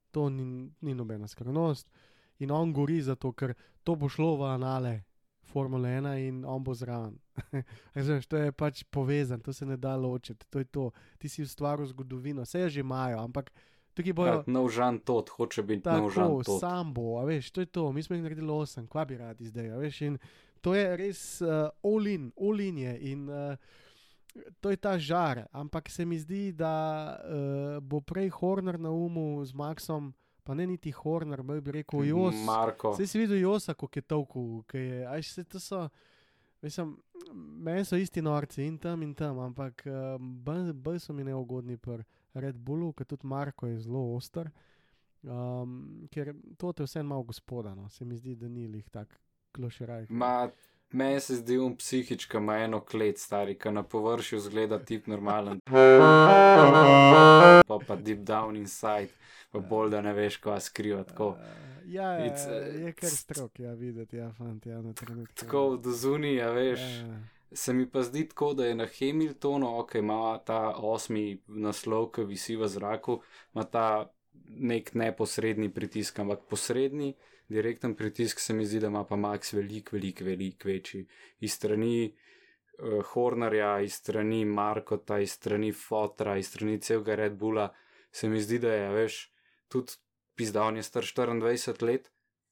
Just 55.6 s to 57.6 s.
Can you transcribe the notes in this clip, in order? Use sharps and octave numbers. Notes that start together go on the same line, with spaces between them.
C3
D#3
G3
D#3
C#3
D#3
C#3
D#3
F3